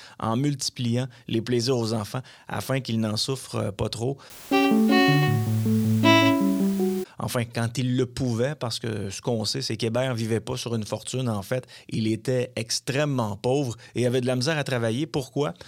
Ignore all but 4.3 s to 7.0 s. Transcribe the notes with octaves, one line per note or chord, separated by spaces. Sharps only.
C#4 G4
A3
C#4 F#4
D3
A2
A2
A3
A2
C#4 E4
C#4
G3
G3
F#4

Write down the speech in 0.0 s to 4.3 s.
en multipliant les plaisirs aux enfants afin qu'ils n'en souffrent pas trop.